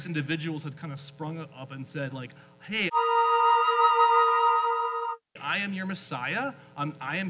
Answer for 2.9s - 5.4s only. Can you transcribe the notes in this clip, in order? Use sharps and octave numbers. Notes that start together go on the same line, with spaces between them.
A#4 A#5 B5 D#6